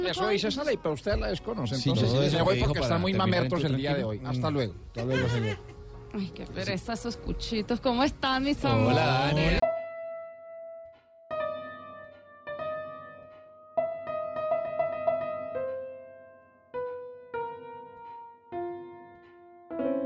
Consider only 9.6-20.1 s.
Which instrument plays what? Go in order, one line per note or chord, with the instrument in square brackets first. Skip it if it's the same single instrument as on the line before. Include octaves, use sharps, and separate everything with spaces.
[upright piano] E5
D#5
D5
D5
D#5
E5
D#5
D#5
E5
D#5
E5
D#5
E5
D#5
C5
B4
A#4
F4
E4
C#4
C4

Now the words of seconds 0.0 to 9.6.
Eso dice esa ley, pero ustedes la desconocen. Sí, Entonces, me voy porque están muy mamertos el día de hoy. Hasta Mm. luego. Hasta luego, señor. Ay, qué pereza esos cuchitos. ¿Cómo están mis Hola, amores?